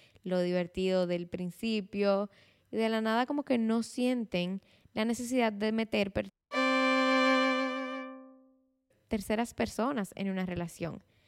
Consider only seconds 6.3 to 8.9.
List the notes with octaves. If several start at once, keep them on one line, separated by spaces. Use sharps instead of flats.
C4 D5